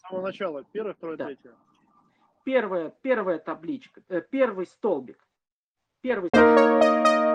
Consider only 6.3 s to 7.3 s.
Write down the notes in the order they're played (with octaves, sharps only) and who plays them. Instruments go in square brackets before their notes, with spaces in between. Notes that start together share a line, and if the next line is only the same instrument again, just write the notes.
[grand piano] A#3 D#4 A#4 [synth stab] C5
[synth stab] C#5
D#5
D#5